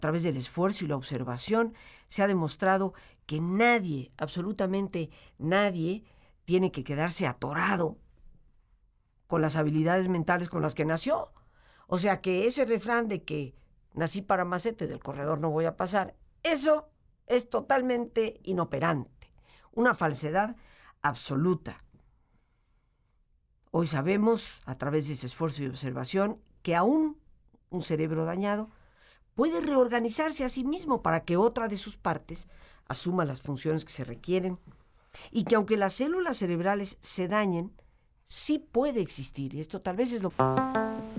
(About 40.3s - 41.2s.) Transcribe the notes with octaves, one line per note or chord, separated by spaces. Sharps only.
C3
C4
A3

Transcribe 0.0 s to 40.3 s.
través del esfuerzo y la observación se ha demostrado que nadie, absolutamente nadie, tiene que quedarse atorado con las habilidades mentales con las que nació. O sea que ese refrán de que nací para macete, del corredor no voy a pasar, eso es totalmente inoperante, una falsedad absoluta. Hoy sabemos, a través de ese esfuerzo y observación, que aún un cerebro dañado puede reorganizarse a sí mismo para que otra de sus partes asuma las funciones que se requieren y que aunque las células cerebrales se dañen, sí puede existir, y esto tal vez es lo